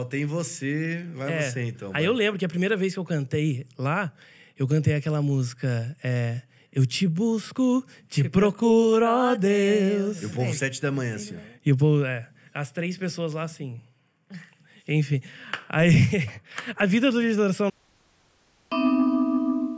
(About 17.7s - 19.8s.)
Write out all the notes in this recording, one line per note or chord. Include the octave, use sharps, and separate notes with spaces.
B3 C4 D#4 E5 D6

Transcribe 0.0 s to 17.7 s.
tem você, vai É. você então. Aí eu lembro que a primeira vez que eu cantei lá, eu cantei aquela música. É, eu te busco, te, procuro, ó Deus. E o povo sete da manhã, assim. E o povo, é, as três pessoas lá assim. Enfim. Aí, a vida do adoração